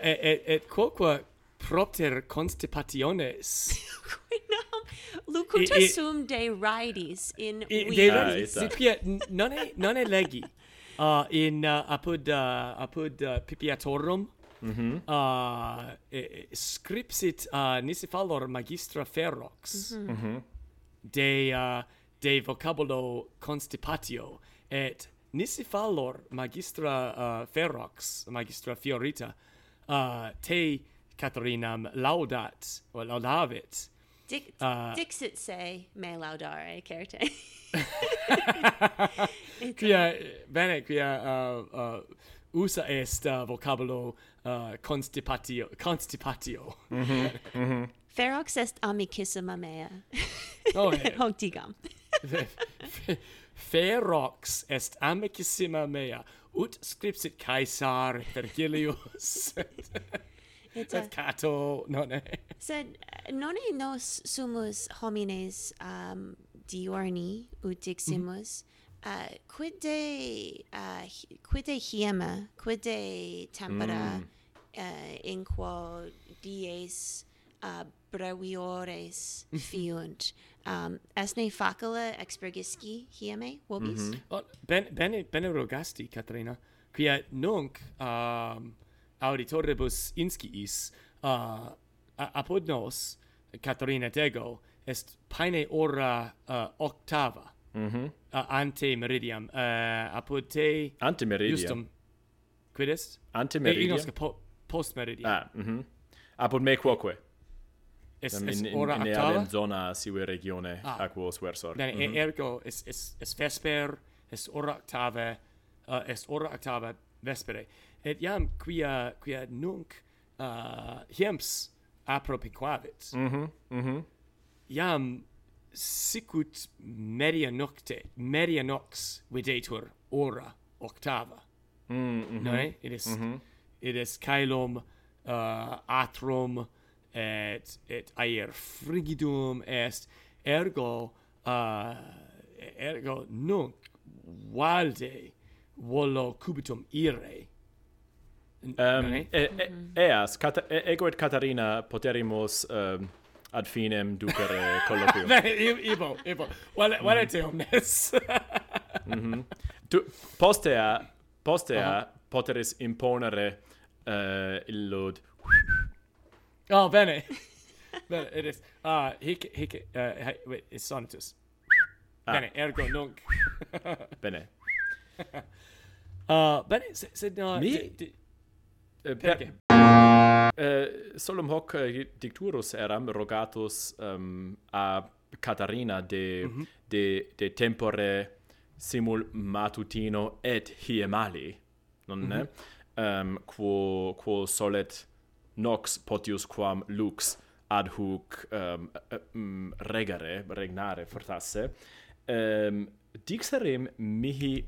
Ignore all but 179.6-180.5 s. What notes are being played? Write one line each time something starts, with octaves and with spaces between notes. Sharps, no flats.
A#2